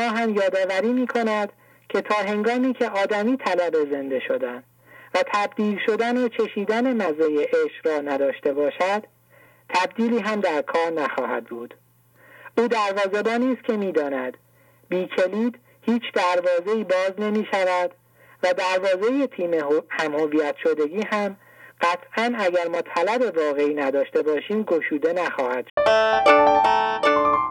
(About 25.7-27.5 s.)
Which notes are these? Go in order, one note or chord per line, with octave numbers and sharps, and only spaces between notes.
D5
A3 E5
G5
D4 A4 D5
A5
G5
A5
A3 A#5
D4 A4 D5
C6
D6
C6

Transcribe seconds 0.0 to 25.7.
هم یادآوری می کند که تا هنگامی که آدمی طلب زنده شدن و تبدیل شدن و چشیدن مزه عشق را نداشته باشد تبدیلی هم در کار نخواهد بود. او دروازهبانی است که می‌داند. بی کلید هیچ دروازه باز نمی شود و دروازه تیم همهویت شدگی هم قطعا اگر ما طلب واقعی نداشته باشیم گشوده نخواهد